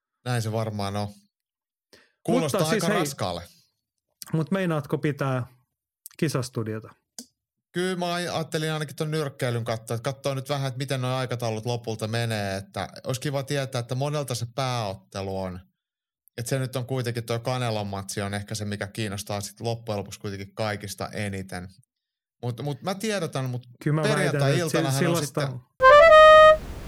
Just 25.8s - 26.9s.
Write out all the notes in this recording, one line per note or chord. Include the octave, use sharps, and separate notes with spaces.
C5
D5
E5
D#5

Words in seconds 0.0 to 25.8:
Näin se varmaan on. Kuulostaa Mutta aika siis raskaalle. Mutta meinaatko pitää kisastudiota? Kyllä mä ajattelin ainakin tuon nyrkkeilyn katsoa, että katsoo nyt vähän, että miten nuo aikataulut lopulta menee, että olisi kiva tietää, että monelta se pääottelu on. Että se nyt on kuitenkin tuo Kanelon matsi on ehkä se, mikä kiinnostaa sitten loppujen lopuksi kuitenkin kaikista eniten. Mutta mut mä tiedotan, mutta perjantai-iltana hän on sitten